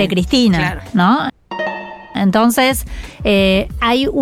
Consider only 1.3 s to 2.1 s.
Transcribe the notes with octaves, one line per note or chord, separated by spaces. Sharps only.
A#5
D#5
A5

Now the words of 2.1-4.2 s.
Entonces, eh, ahí